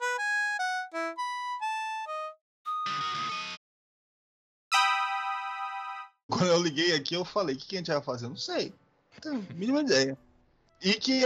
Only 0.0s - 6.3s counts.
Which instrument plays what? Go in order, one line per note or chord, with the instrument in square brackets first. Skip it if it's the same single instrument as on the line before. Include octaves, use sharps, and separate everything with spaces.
[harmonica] B4
G#5
F#5
E4
B5
A5
D#5
[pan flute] D#6
[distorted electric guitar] D3 G3
F#4 A#4
D2 A#2
A4 D#5
[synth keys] G5 B5 D#6 E6